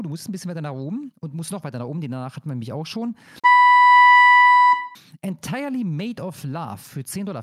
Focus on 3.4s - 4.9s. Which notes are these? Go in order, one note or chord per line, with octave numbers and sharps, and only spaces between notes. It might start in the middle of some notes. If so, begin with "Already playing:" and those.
B5